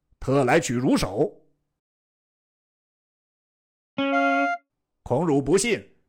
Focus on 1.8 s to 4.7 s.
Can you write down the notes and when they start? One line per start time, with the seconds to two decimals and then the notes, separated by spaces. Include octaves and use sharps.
3.98 C#4
4.12 F5